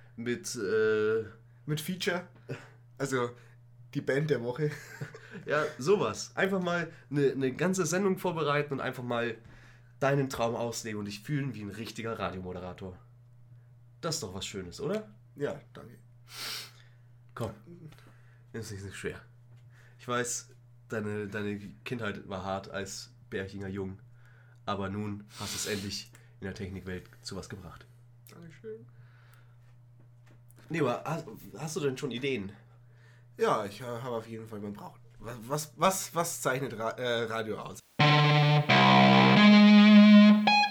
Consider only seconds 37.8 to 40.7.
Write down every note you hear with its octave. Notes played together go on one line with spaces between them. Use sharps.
D3
C2
G#3
G#5